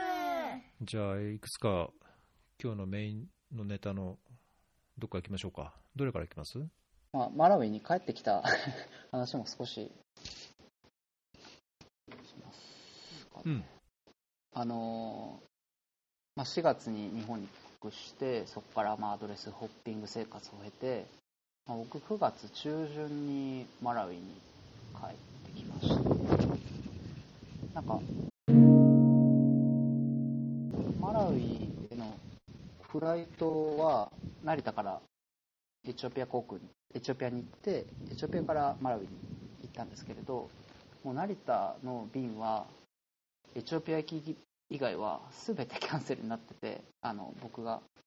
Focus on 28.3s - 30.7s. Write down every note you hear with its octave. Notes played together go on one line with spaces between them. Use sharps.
C#3 A#3 D#4